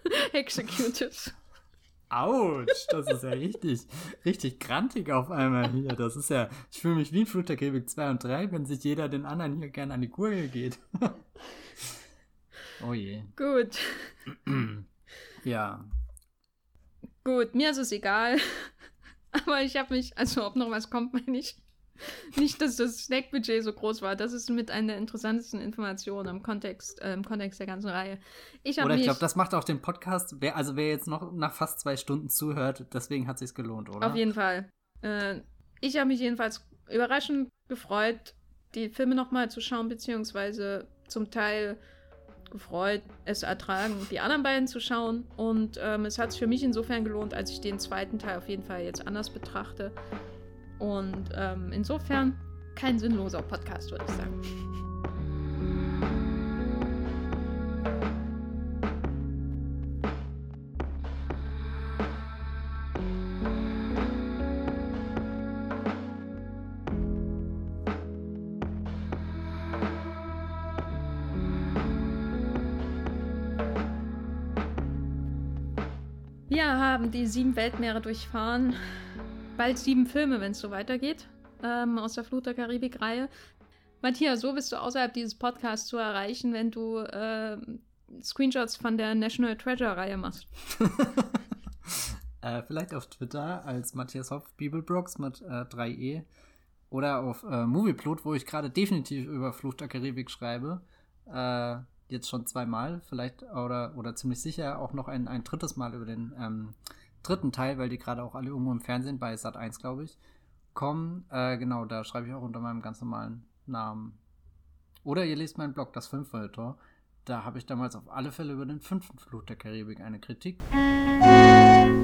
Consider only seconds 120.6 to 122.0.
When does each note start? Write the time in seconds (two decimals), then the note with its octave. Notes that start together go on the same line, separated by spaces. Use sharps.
120.73 C#4
121.21 A2 C4 F#4 F#5